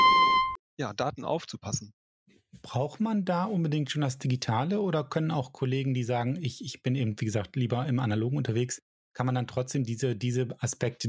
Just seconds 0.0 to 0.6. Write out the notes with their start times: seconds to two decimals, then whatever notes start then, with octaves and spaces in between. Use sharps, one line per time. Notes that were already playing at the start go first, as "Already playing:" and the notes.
Already playing: C6